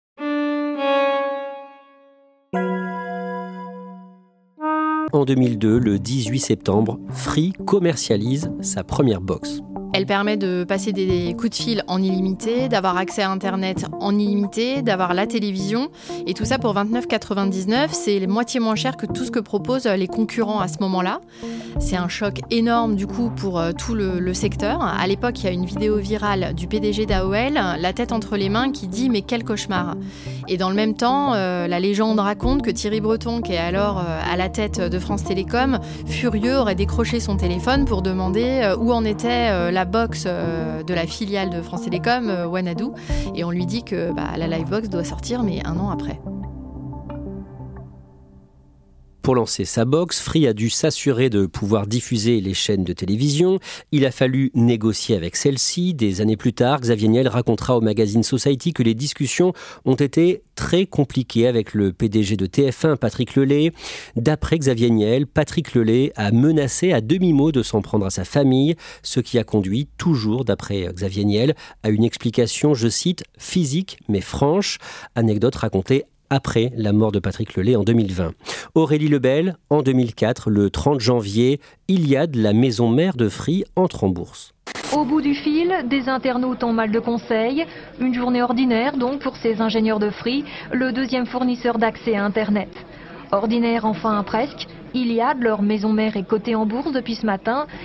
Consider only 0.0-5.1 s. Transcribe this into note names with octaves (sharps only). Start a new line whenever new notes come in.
D4
C#4
F#3 B4 F5 B5 G#6
D#4